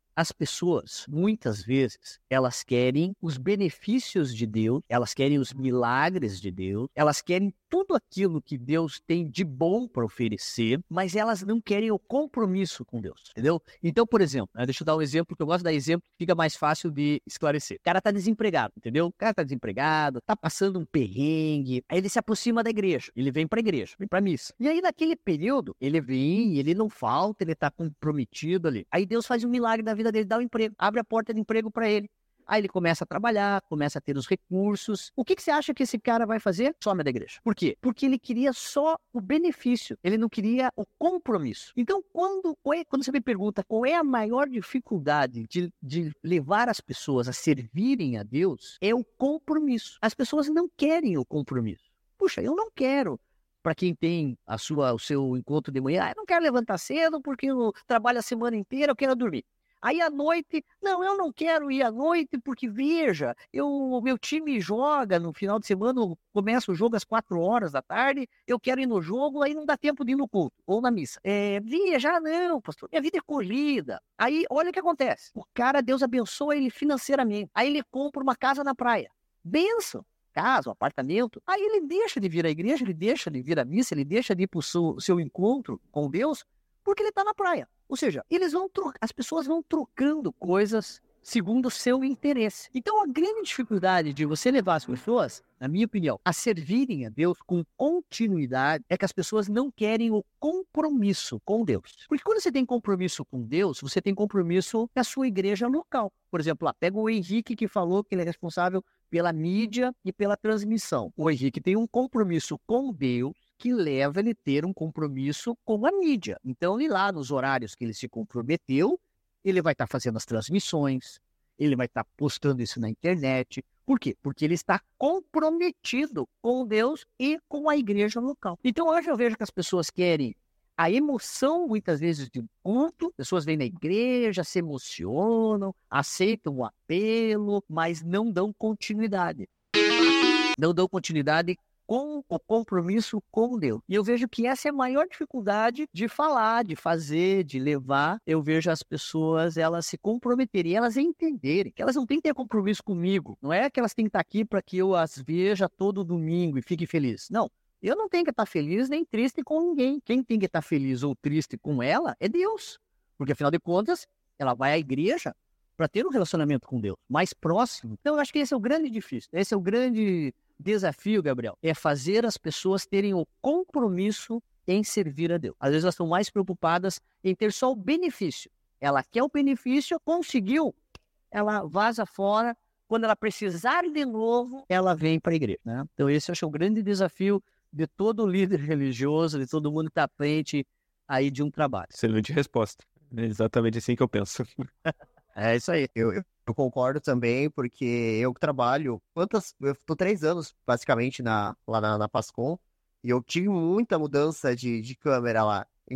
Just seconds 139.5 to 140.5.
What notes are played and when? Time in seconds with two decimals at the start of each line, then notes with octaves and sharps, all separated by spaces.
139.75 G#3 E4 G#4
139.91 A#3
139.99 B3 E4
140.07 C#4
140.22 B3 D#4 F#4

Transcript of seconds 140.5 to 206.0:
Não dão continuidade com o compromisso com Deus. E eu vejo que essa é a maior dificuldade de falar, de fazer, de levar. Eu vejo as pessoas elas se comprometerem, elas entenderem que elas não têm que ter compromisso comigo. Não é que elas têm que estar aqui para que eu as veja todo domingo e fique feliz. Não. Eu não tenho que estar feliz nem triste com ninguém. Quem tem que estar feliz ou triste com ela é Deus. Porque afinal de contas, ela vai à igreja para ter um relacionamento com Deus mais próximo. Então eu acho que esse é o grande difícil. Esse é o grande desafio, Gabriel, é fazer as pessoas terem o compromisso em servir a Deus. Às vezes elas estão mais preocupadas em ter só o benefício. Ela quer o benefício, conseguiu, ela vaza fora. Quando ela precisar de novo, ela vem para a igreja. Né? Então, esse eu acho o grande desafio de todo líder religioso, de todo mundo que está à frente aí de um trabalho. Excelente resposta. É exatamente assim que eu penso. é isso aí. Eu, eu concordo também, porque eu trabalho, quantas, eu tô três anos basicamente na, lá na, na Pascom, e eu tive muita mudança de, de câmera lá.